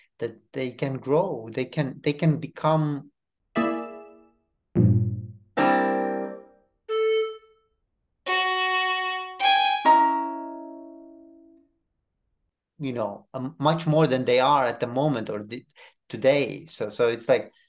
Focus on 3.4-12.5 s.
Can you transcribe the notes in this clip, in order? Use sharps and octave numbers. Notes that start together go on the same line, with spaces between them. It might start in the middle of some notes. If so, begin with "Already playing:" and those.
A#3 E4 G#4 D5 E5 E7
G2 A#2 F3
G3 A#3 C4 D4 E4
A4
F#4
G5 G#5
C#4 E4 D#5 A#5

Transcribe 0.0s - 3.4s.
that they can grow. They can they can become